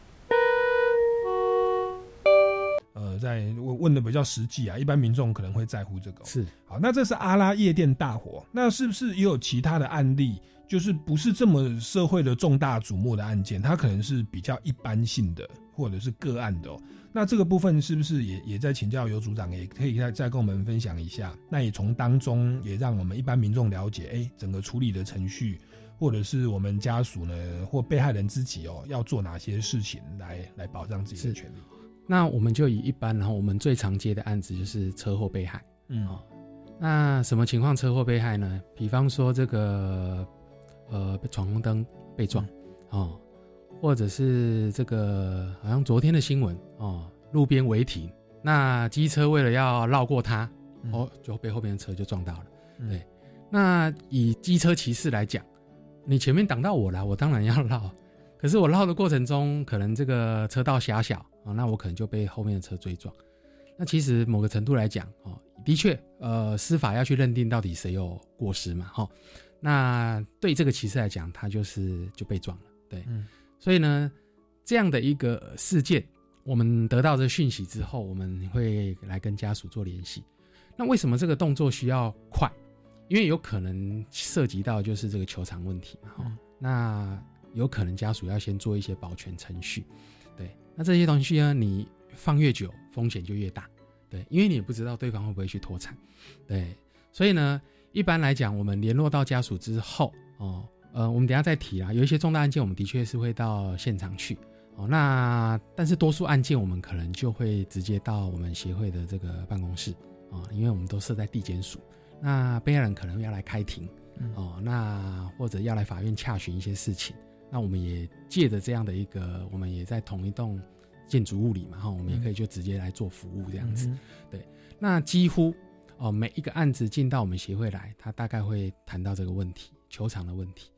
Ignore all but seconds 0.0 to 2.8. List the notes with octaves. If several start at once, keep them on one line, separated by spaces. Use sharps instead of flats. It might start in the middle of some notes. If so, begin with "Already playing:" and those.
A#4 B4
F#4
G4 D5